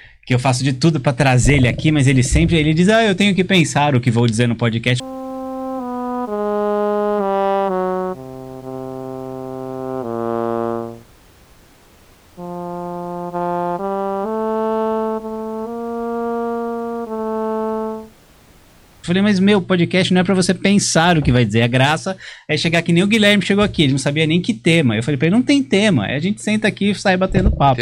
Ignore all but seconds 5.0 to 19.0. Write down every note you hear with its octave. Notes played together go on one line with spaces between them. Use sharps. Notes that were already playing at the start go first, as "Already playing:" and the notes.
Already playing: C4
B3
G#3
G3
F#3
C3
C3
A#2
F3
F3
G3
A3
A3
A#3
A3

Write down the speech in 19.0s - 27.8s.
Eu falei: "Mas meu podcast não é para você pensar o que vai dizer, a graça é chegar que nem o Guilherme chegou aqui, ele não sabia nem que tema". Eu falei para ele: "Não tem tema, a gente senta aqui e sai batendo papo".